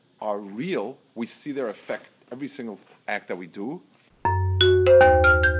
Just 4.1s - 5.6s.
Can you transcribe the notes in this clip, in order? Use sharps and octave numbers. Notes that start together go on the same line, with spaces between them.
F#2
F#4
C5
D#2
F6
G6